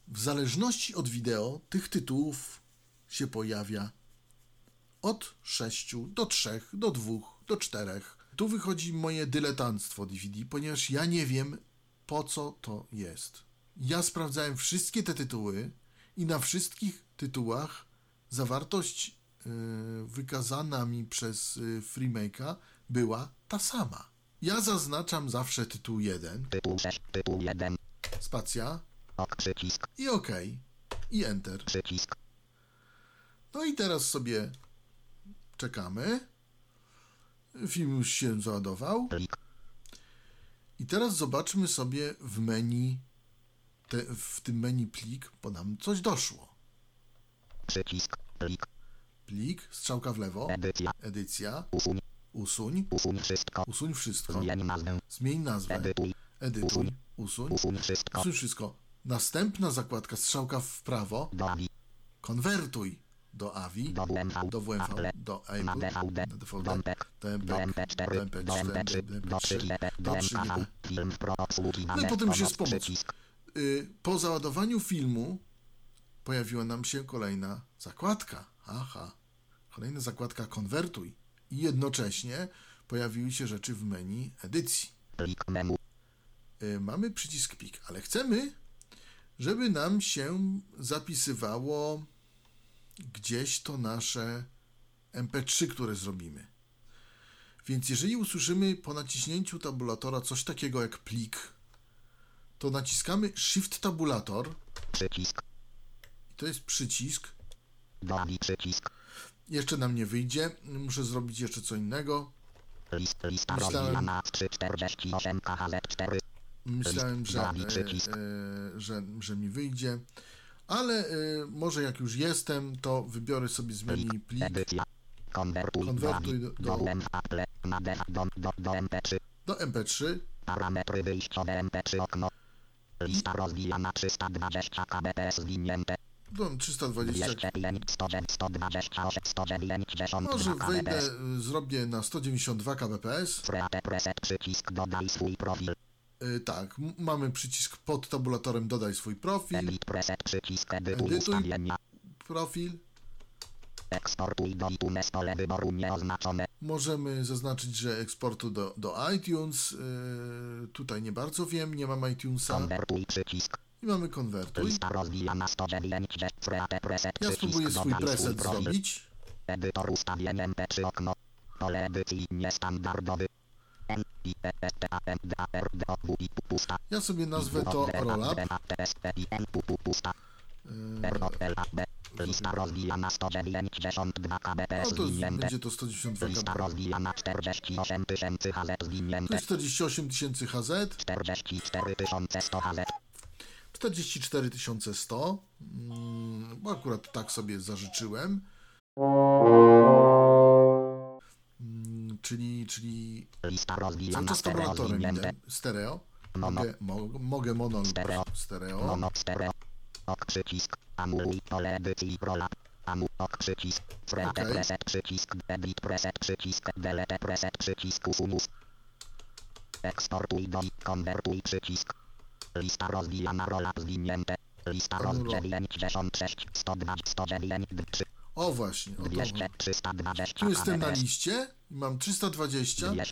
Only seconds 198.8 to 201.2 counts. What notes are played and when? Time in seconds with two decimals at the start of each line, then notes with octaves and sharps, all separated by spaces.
198.98 C#3
199.40 A#2
199.83 C3